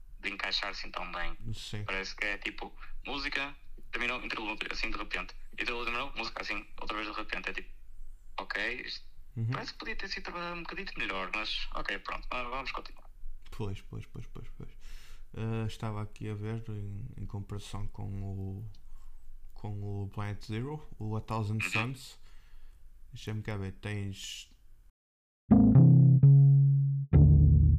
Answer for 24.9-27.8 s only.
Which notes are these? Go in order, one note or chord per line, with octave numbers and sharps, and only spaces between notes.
A1 G#3 A#3 C4
C3 E3
C#3
A1 D#2 D3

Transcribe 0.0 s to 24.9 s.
de encaixar assim tão bem. Sim. Parece que é tipo, música, terminou, interlúdio, assim de repente. Interlúdio terminou, música assim, outra vez de repente. É tipo, ok, Uhum. parece que podia ter sido trabalhado um bocadinho melhor, mas ok, pronto, ah, vamos continuar. Pois, pois, pois, pois, pois. Ah, estava aqui a ver em, em comparação com o com o Planet Zero, o A Thousand Suns. Deixa-me cá ver, tens